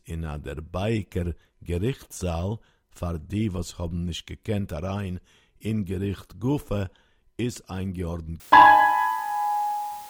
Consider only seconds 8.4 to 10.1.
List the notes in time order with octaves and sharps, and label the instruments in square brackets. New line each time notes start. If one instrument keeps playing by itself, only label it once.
[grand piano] G#5 A5 B5 G#6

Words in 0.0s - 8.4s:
in a der Biker Gerichtssaal, für die, was haben nicht gekannt, rein in Gericht Gufe, ist eingeordnet